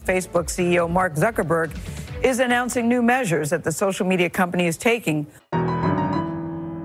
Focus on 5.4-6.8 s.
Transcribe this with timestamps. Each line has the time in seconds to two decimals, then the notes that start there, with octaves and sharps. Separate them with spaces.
5.52 E1 E2 B2 A#5
5.68 B5
5.82 G#1 F#2 D3 B5
5.98 A#5
6.13 B5
6.16 E3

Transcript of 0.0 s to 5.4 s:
Facebook CEO Mark Zuckerberg is announcing new measures that the social media company is taking